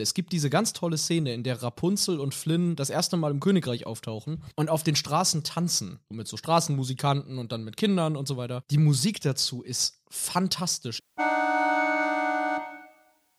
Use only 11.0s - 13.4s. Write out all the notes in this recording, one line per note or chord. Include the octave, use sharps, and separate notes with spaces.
D4 D#4 F#5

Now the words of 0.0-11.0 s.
Es gibt diese ganz tolle Szene, in der Rapunzel und Flynn das erste Mal im Königreich auftauchen und auf den Straßen tanzen. Mit so Straßenmusikanten und dann mit Kindern und so weiter. Die Musik dazu ist fantastisch.